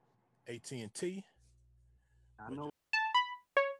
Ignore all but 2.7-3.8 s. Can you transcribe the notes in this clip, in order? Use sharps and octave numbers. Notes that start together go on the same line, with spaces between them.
A5
B5
C#5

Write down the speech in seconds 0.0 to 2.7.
AT&T. I know